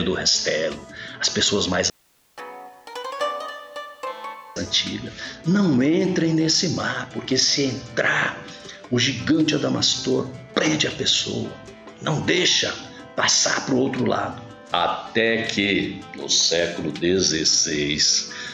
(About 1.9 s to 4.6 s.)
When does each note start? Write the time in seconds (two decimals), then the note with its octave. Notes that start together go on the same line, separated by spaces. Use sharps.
2.38 C#3 F#3 B3
2.87 A#4
2.95 B4
3.04 C5
3.12 C#5
3.20 C#3 F#3 B3 D5
3.40 D#5
3.48 D5
3.76 D5
4.03 E3 A3 C5
4.24 C#5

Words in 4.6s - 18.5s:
antigas, não entrem nesse mar, porque se entrar, o gigante Adamastor prende a pessoa, não deixa passar para o outro lado. Até que, no século XVI,